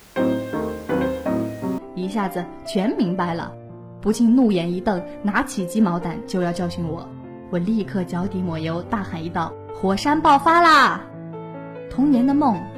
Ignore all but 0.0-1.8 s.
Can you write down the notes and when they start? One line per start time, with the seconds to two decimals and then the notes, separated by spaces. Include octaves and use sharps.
0.16 A2 F#3 C4 D#4 C5
0.53 D#2 D#3 A3 D#4
0.89 D#2 D#3 F#3 C4 B4
1.01 C5
1.25 A2 F#3 C4 D#4 D#5
1.62 C3 F#3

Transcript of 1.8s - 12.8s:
一下子全明白了，不禁怒眼一瞪，拿起鸡毛掸就要教训我。我立刻脚底抹油，大喊一道：“火山爆发啦！”童年的梦，